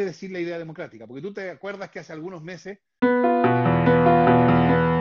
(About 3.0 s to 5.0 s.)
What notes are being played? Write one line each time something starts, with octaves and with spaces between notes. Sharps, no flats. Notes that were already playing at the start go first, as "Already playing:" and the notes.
B3
F4
B2
E2
B3
F4
B2
E2
B3